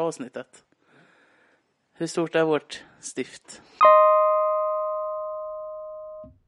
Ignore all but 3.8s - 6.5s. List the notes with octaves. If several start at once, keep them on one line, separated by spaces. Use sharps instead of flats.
D#5 C6 D#6